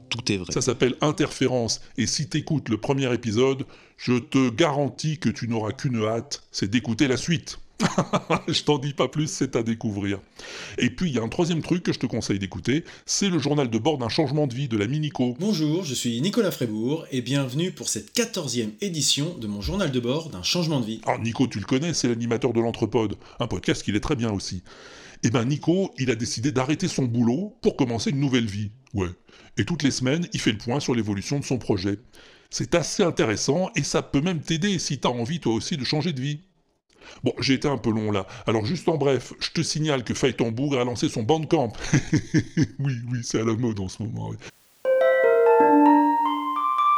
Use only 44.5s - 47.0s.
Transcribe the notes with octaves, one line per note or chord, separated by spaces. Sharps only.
C5
E5
A#4
A5
D4
A#5
C6
D6
D6